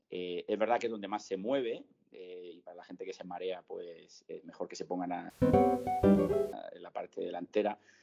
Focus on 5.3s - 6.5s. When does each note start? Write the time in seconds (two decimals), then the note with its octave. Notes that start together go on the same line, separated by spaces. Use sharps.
5.42 D#3 B3 C4
5.53 B3 C4 G4 C#5 F#5
5.87 F#5
6.03 G3 D4 D#4 G4 B4 D5
6.15 F3 D4 G4 C#5
6.29 G4 G#4 C#5 E5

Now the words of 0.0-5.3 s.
es verdad que es donde más se mueve, y para la gente que se marea, pues es mejor que se pongan